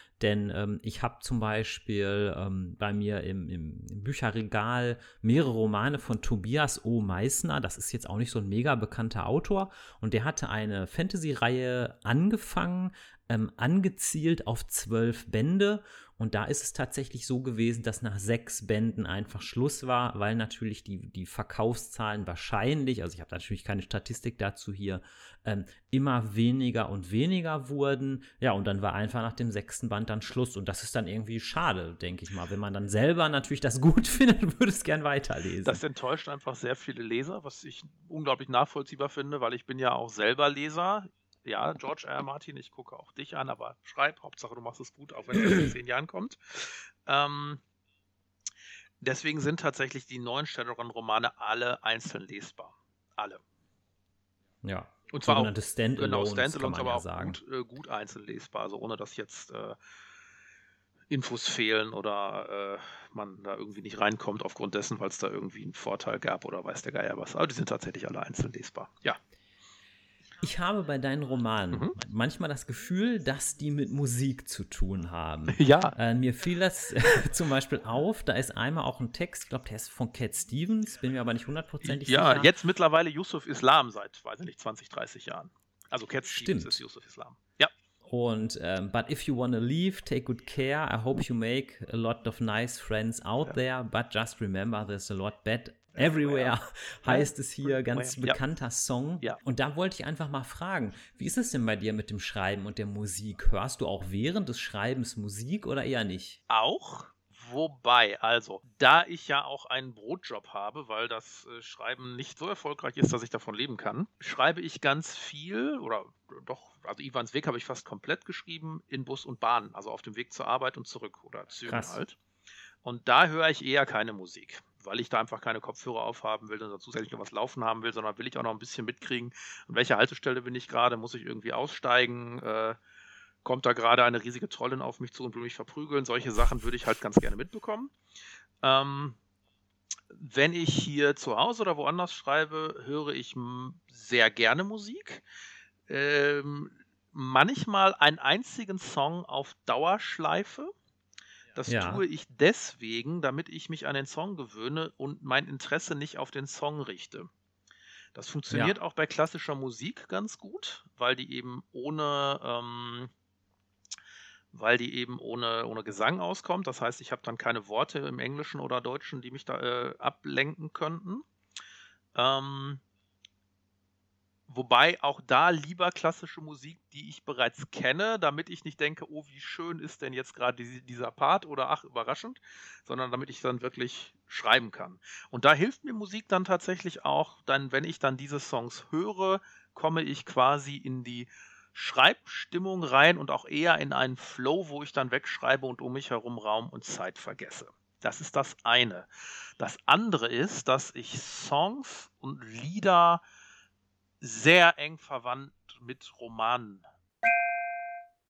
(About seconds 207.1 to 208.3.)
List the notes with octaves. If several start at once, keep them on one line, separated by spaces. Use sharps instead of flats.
F5 G6 C7 D7 D#7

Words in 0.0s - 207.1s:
Denn ähm, ich habe zum Beispiel ähm, bei mir im, im, Bücherregal mehrere Romane von Tobias O. Meissner. Das ist jetzt auch nicht so ein mega bekannter Autor. Und der hatte eine Fantasy-Reihe angefangen, ähm, angezielt auf zwölf Bände. Und da ist es tatsächlich so gewesen, dass nach sechs Bänden einfach Schluss war, weil natürlich die, die Verkaufszahlen wahrscheinlich, also ich habe natürlich keine Statistik dazu hier, ähm, immer weniger und weniger wurden. Ja, und dann war einfach nach dem sechsten Band dann Schluss. Und das ist dann irgendwie schade, denke ich mal. Wenn man dann selber natürlich das gut findet, würde es gern weiterlesen. Das enttäuscht einfach sehr viele Leser, was ich unglaublich nachvollziehbar finde, weil ich bin ja auch selber Leser ja, George R. Martin, ich gucke auch dich an, aber schreib, Hauptsache du machst es gut, auch wenn es in zehn Jahren kommt. Ähm, deswegen sind tatsächlich die neuen Shadowrun-Romane alle einzeln lesbar. Alle. Ja. Und zwar auch Standalones, genau, Standalones aber ja auch sagen. gut, äh, gut einzeln lesbar, also ohne dass jetzt äh, Infos fehlen oder äh, man da irgendwie nicht reinkommt aufgrund dessen, weil es da irgendwie einen Vorteil gab oder weiß der Geier was. Aber die sind tatsächlich alle einzeln lesbar. Ja. Ich habe bei deinen Romanen mhm. manchmal das Gefühl, dass die mit Musik zu tun haben. Ja. Äh, mir fiel das zum Beispiel auf, da ist einmal auch ein Text, ich glaube, der ist von Cat Stevens, bin mir aber nicht hundertprozentig ja, sicher. Ja, jetzt mittlerweile Yusuf Islam seit, weiß ich nicht, 20, 30 Jahren. Also Cat Stimmt. Stevens ist Yusuf Islam. Ja. Und ähm, but if you wanna leave, take good care. I hope you make a lot of nice friends out ja. there. But just remember, there's a lot bad Everywhere heißt es hier, ganz bekannter Song. Ja. Und da wollte ich einfach mal fragen, wie ist es denn bei dir mit dem Schreiben und der Musik? Hörst du auch während des Schreibens Musik oder eher nicht? Auch. Wobei, also, da ich ja auch einen Brotjob habe, weil das äh, Schreiben nicht so erfolgreich ist, dass ich davon leben kann, schreibe ich ganz viel oder doch, also Ivans Weg habe ich fast komplett geschrieben in Bus und Bahn, also auf dem Weg zur Arbeit und zurück oder Zügen Krass. halt. Und da höre ich eher keine Musik weil ich da einfach keine Kopfhörer aufhaben will und zusätzlich noch was laufen haben will, sondern will ich auch noch ein bisschen mitkriegen, an welcher Haltestelle bin ich gerade, muss ich irgendwie aussteigen, äh, kommt da gerade eine riesige Trollin auf mich zu und will mich verprügeln, solche Sachen würde ich halt ganz gerne mitbekommen. Ähm, wenn ich hier zu Hause oder woanders schreibe, höre ich sehr gerne Musik. Ähm, manchmal einen einzigen Song auf Dauerschleife das ja. tue ich deswegen, damit ich mich an den Song gewöhne und mein Interesse nicht auf den Song richte. Das funktioniert ja. auch bei klassischer Musik ganz gut, weil die eben ohne, ähm, weil die eben ohne, ohne Gesang auskommt. Das heißt, ich habe dann keine Worte im Englischen oder Deutschen, die mich da äh, ablenken könnten. Ähm, Wobei auch da lieber klassische Musik, die ich bereits kenne, damit ich nicht denke, oh, wie schön ist denn jetzt gerade dieser Part oder ach, überraschend, sondern damit ich dann wirklich schreiben kann. Und da hilft mir Musik dann tatsächlich auch, dann, wenn ich dann diese Songs höre, komme ich quasi in die Schreibstimmung rein und auch eher in einen Flow, wo ich dann wegschreibe und um mich herum Raum und Zeit vergesse. Das ist das eine. Das andere ist, dass ich Songs und Lieder sehr eng verwandt mit Romanen